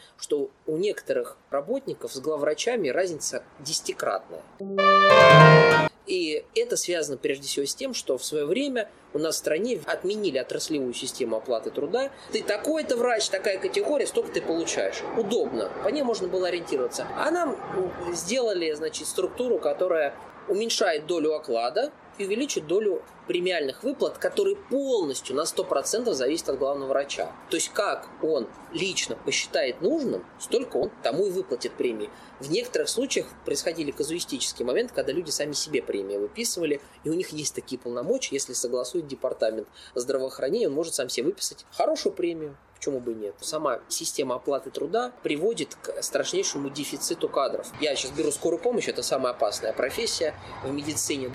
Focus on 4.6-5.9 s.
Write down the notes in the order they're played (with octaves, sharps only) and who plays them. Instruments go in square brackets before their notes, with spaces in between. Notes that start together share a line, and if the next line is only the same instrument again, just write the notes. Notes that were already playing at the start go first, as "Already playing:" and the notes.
Already playing: [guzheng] G3
[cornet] D5
[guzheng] A3 [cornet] C5
[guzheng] F3
D#3
[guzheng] F3 [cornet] A#4
[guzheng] D#4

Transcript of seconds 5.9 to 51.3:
И это связано прежде всего с тем, что в свое время у нас в стране отменили отраслевую систему оплаты труда. Ты такой-то врач, такая категория, столько ты получаешь. Удобно. По ней можно было ориентироваться. А нам сделали, значит, структуру, которая уменьшает долю оклада, и увеличит долю премиальных выплат, которые полностью на 100% зависят от главного врача. То есть как он лично посчитает нужным, столько он тому и выплатит премии. В некоторых случаях происходили казуистические моменты, когда люди сами себе премии выписывали, и у них есть такие полномочия, если согласует департамент здравоохранения, он может сам себе выписать хорошую премию, Почему бы нет? Сама система оплаты труда приводит к страшнейшему дефициту кадров. Я сейчас беру скорую помощь, это самая опасная профессия в медицине.